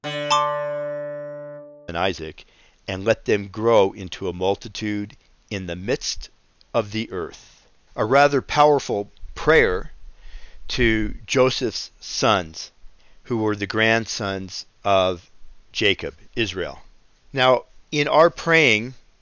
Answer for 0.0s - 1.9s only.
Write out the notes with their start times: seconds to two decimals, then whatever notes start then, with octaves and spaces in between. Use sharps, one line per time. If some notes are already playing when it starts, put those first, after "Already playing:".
0.04 D3
0.31 A5 C6 D6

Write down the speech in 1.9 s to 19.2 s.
and Isaac, and let them grow into a multitude in the midst of the earth. A rather powerful prayer to Joseph's sons, who were the grandsons of Jacob, Israel. Now, in our praying